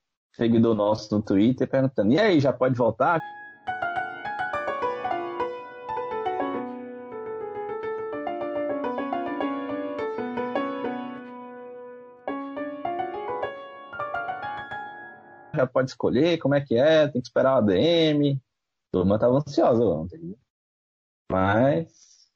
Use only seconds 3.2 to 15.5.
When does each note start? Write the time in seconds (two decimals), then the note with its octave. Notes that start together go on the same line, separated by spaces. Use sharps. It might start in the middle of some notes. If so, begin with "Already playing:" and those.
Already playing: G#5 G#6
3.67 F#5 F#6
3.82 F5 F6
3.96 F#5 F#6
4.25 G#5 G#6
4.39 F#5 F#6
4.53 D5 D6
4.67 C#5 C#6
4.82 B4 B5
5.04 F#5
5.11 F4 F5
5.40 B4 B5
5.89 A5
5.97 B4 B5
6.11 A4 A5
6.25 F#4 F#5
6.40 C#4 C#5
6.54 B3 B4
7.12 A4
7.26 A4
7.41 G#4
7.55 G#4
7.69 A4
7.83 A4
7.98 A4
8.12 D4 D5
8.26 F4 F5
8.41 D4 D5
8.55 D4 D5
8.69 C#4 C#5
8.84 B3 B4
8.98 C#4 C#5
9.12 F4 F5
9.26 D4 D5
9.40 C#4 C#5
9.69 D4 D5
9.99 A4
10.18 B3 B4
10.37 B3 B4
10.55 C#4 C#5
10.84 B3 B4
12.28 C#4 C#5
12.57 D4 D5
12.85 F4 F5
12.99 F#4 F#5
13.14 G#4 G#5
13.28 B4 B5
13.42 C#5 C#6
13.93 F6
13.99 D5 D6
14.14 F5 F6
14.28 F#5 F#6
14.42 G#5 G#6
14.57 G#6
14.71 G#5 G#6